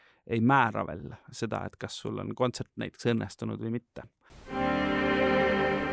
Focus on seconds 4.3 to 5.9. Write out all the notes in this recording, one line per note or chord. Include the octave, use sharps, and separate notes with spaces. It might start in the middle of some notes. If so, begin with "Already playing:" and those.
D#2 D3 G3 C4